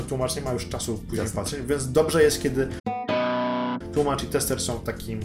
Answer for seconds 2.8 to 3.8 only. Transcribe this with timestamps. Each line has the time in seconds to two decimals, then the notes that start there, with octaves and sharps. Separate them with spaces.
2.86 B3
3.09 F#2 B2 D#5